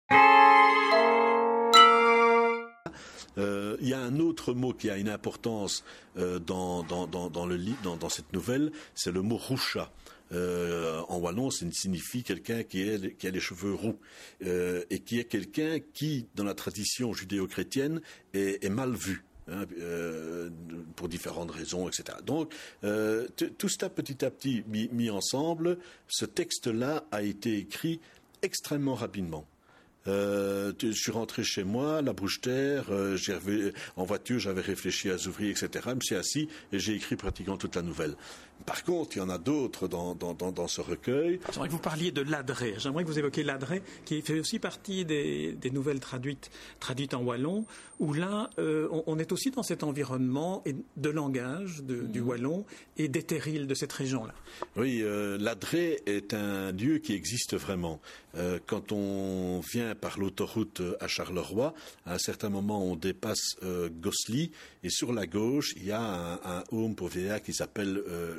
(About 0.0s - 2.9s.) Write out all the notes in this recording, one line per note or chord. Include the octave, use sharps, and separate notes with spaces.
C#4 G#4 A4 G#5 C6
A#3 E5
F5 D6 E6 B6 F#7